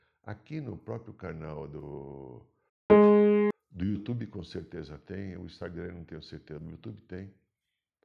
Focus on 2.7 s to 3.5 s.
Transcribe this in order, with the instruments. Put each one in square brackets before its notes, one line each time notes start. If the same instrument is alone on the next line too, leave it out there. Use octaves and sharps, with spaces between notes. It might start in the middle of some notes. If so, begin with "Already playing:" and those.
[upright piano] G#3